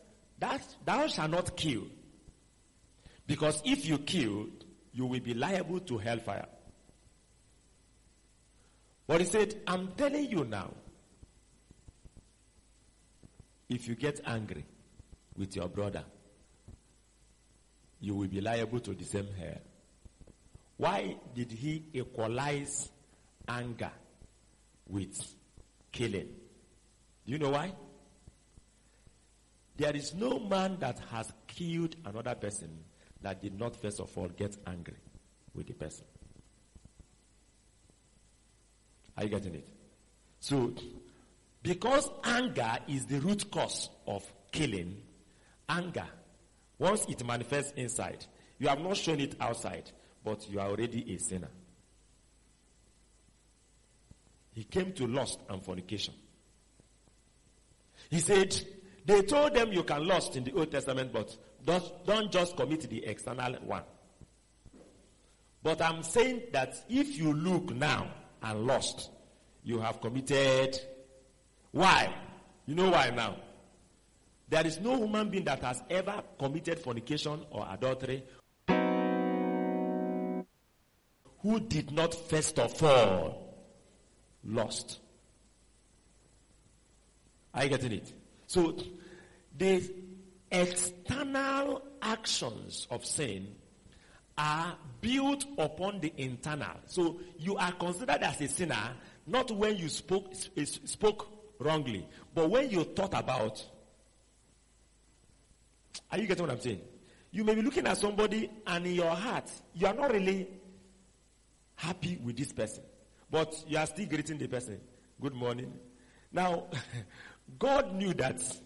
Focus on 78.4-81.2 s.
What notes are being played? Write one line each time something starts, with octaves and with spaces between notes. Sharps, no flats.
F#3 B3 C4 D#4